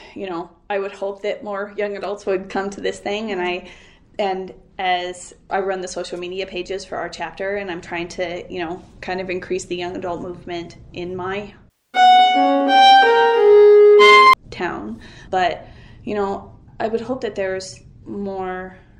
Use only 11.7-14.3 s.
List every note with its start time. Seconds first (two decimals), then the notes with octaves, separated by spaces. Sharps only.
11.95 F#5
12.34 C#4
12.68 G5
13.04 A#4
13.35 G#4
13.99 C6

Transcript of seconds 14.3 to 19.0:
town, but you know, I would hope that there's more